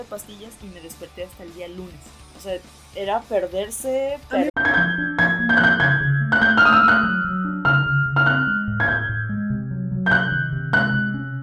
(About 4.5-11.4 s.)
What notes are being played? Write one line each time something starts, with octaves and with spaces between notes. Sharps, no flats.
D4 G6
G#6
F3 G6
D4
F3 G#6
A#3
G6
F#6
F3 G6
C#3 G#6
C#3
A3
F#6
A3 G6
F6
A3 D#6
E6
A3 F#6
F#3
F#3
D4
C#3 F6
C#3
C#3
F6
C4 F#6
G#3
A2
G#6
A2 G6
A2
G#3
C3
F#3
F#3
G6
C3 F#6
D#3
C3
G#3 F#6
C3
C#4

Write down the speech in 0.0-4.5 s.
de pastillas y me desperté hasta el día lunes. O sea, era perderse, perderse.